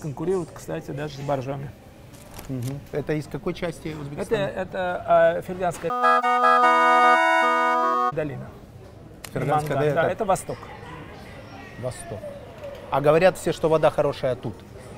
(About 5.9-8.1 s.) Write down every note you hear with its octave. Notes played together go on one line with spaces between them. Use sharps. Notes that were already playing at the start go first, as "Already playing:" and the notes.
Already playing: B3
E5 G#5
B3 F#5 A#5
E5 G#5
E4 F#5 A#5
E4
B3
F#4